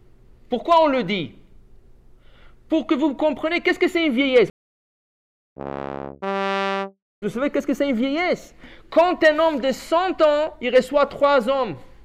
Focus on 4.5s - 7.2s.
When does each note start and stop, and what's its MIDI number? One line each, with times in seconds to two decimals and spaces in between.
5.57 6.11 37
6.23 6.83 55